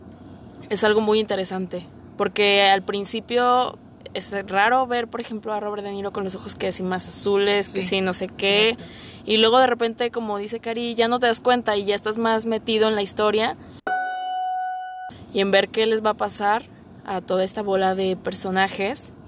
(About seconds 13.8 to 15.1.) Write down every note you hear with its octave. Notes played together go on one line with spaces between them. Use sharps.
F#5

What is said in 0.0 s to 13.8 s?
es algo muy interesante porque al principio es raro ver por ejemplo a Robert De Niro con los ojos que así más azules que sí no sé qué y luego de repente como dice Cari ya no te das cuenta y ya estás más metido en la historia